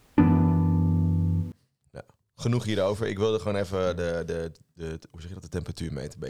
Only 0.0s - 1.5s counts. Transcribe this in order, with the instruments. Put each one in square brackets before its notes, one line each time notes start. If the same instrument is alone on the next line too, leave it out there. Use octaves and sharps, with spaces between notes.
[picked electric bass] F#2 E3 B3 D4